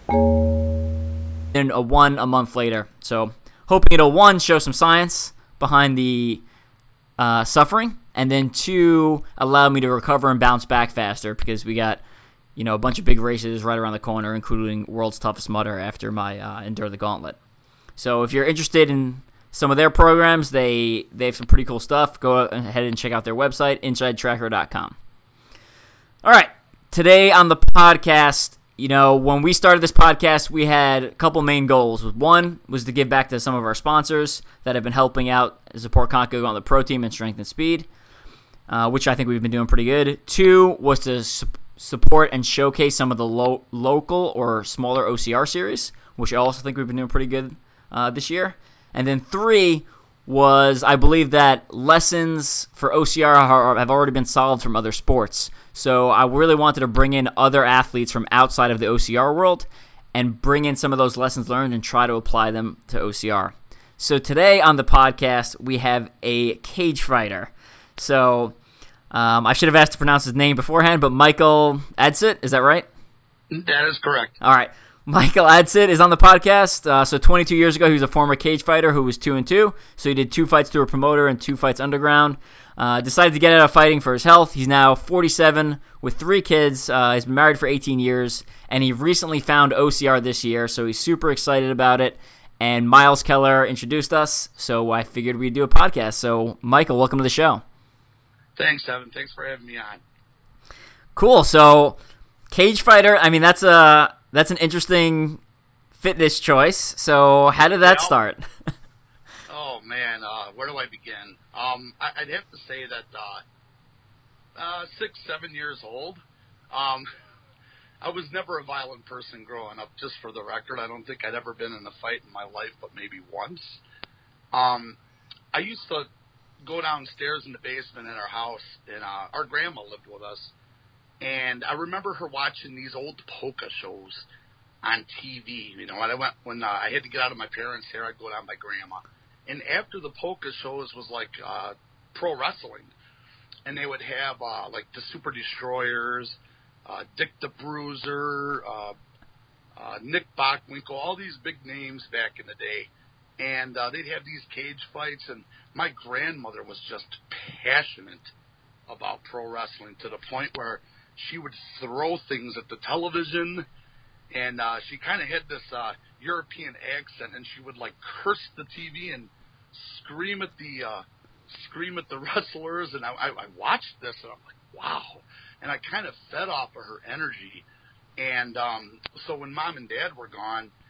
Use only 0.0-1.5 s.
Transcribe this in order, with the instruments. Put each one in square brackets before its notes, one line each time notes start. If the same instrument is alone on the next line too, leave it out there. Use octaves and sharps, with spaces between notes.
[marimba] E2 A#3 G#4 C#5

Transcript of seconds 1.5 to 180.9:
then a one a month later. So, hoping it'll one show some science behind the uh, suffering, and then two allow me to recover and bounce back faster because we got you know a bunch of big races right around the corner, including World's Toughest Mudder after my uh, Endure the Gauntlet. So, if you're interested in some of their programs, they they have some pretty cool stuff. Go ahead and check out their website, InsideTracker.com. All right, today on the podcast, you know, when we started this podcast, we had a couple main goals. One was to give back to some of our sponsors that have been helping out support Conco on the pro team and strength and speed, uh, which I think we've been doing pretty good. Two was to su- support and showcase some of the lo- local or smaller OCR series, which I also think we've been doing pretty good uh, this year. And then three was I believe that lessons for OCR have already been solved from other sports. So I really wanted to bring in other athletes from outside of the OCR world and bring in some of those lessons learned and try to apply them to OCR. So today on the podcast, we have a cage fighter. So um, I should have asked to pronounce his name beforehand, but Michael Adsit, is that right? That is correct. All right. Michael Adsit is on the podcast. Uh, so 22 years ago, he was a former cage fighter who was two and two. So he did two fights through a promoter and two fights underground. Uh, decided to get out of fighting for his health. He's now 47 with three kids. Uh, he's been married for 18 years, and he recently found OCR this year, so he's super excited about it. And Miles Keller introduced us, so I figured we'd do a podcast. So, Michael, welcome to the show. Thanks, Evan. Thanks for having me on. Cool. So, cage fighter. I mean, that's a that's an interesting fitness choice. So, how did that start? oh man, uh, where do I begin? Um, I, would have to say that uh, uh, six, seven years old. Um, I was never a violent person growing up. Just for the record, I don't think I'd ever been in a fight in my life, but maybe once. Um, I used to go downstairs in the basement in our house, and uh, our grandma lived with us. And I remember her watching these old polka shows on TV. You know, when I went when uh, I had to get out of my parents' hair, I'd go down to my grandma and after the polka shows was like uh, pro wrestling, and they would have uh, like the Super Destroyers, uh, Dick the Bruiser, uh, uh, Nick Bockwinkel, all these big names back in the day, and uh, they'd have these cage fights, and my grandmother was just passionate about pro wrestling to the point where she would throw things at the television and uh, she kind of had this uh, European accent, and she would like curse the TV and scream at the uh, scream at the wrestlers, and I, I, watched this and I'm like, wow, and I kind of fed off of her energy, and um, so when mom and dad were gone,